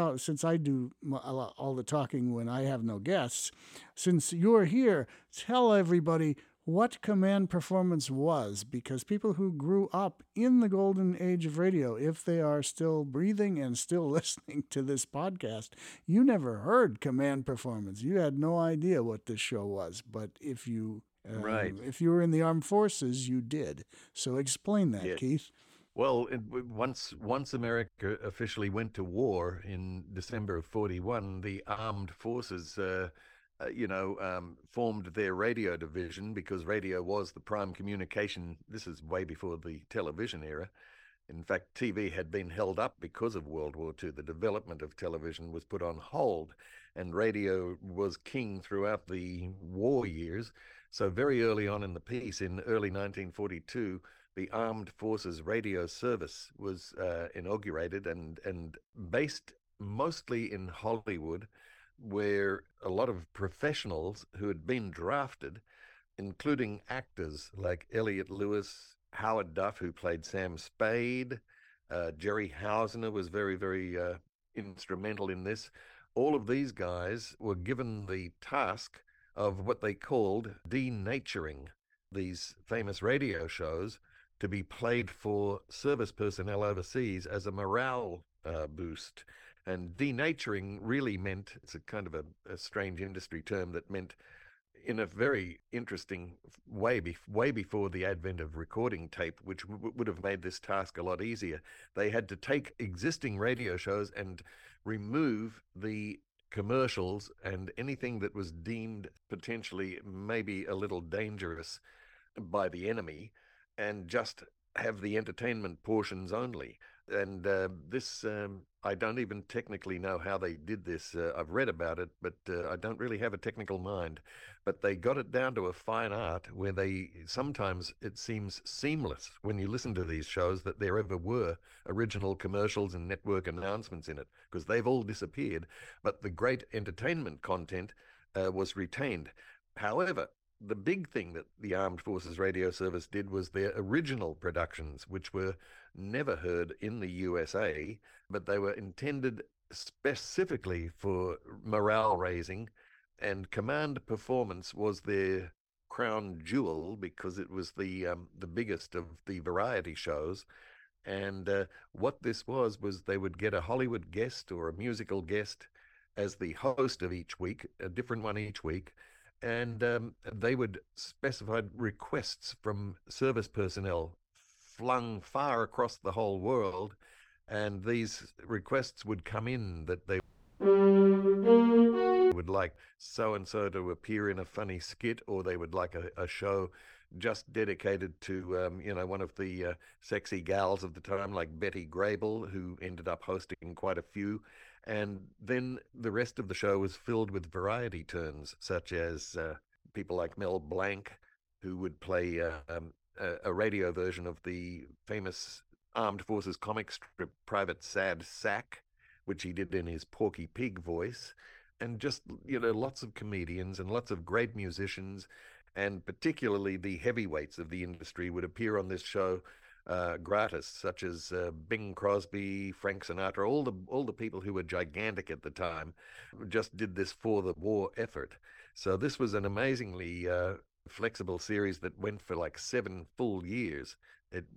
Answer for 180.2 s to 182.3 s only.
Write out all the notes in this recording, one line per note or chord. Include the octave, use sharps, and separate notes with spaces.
G3
A#3
F#4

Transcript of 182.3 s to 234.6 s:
would like so and so to appear in a funny skit, or they would like a, a show just dedicated to, um, you know, one of the uh, sexy gals of the time, like Betty Grable, who ended up hosting quite a few. And then the rest of the show was filled with variety turns, such as uh, people like Mel Blanc, who would play uh, um, a, a, radio version of the famous Armed Forces comic strip Private Sad Sack, which he did in his Porky Pig voice, and just you know lots of comedians and lots of great musicians, and particularly the heavyweights of the industry would appear on this show. Uh, gratis, such as uh, Bing Crosby, Frank Sinatra, all the all the people who were gigantic at the time, just did this for the war effort. So this was an amazingly uh, flexible series that went for like seven full years. It